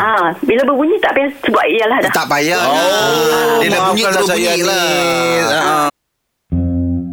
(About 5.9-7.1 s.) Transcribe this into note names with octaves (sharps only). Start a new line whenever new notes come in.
F2